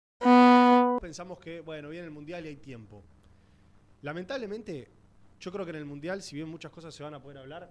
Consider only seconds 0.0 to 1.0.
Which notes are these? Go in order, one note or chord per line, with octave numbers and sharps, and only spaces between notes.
B3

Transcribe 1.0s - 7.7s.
pensamos que, bueno, viene el Mundial y hay tiempo. Lamentablemente, yo creo que en el Mundial, si bien muchas cosas se van a poder hablar